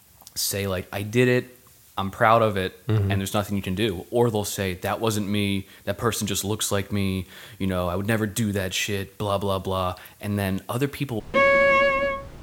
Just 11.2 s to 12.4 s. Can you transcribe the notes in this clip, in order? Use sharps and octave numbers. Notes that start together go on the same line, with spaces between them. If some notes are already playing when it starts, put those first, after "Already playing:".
C#5